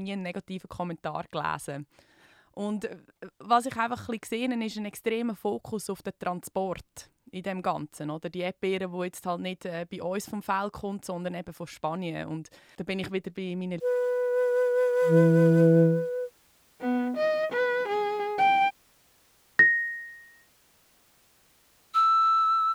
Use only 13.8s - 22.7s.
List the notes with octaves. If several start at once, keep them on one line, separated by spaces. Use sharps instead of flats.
B4
E3
B3
D#5
B4
G#4
G5
A#6
E6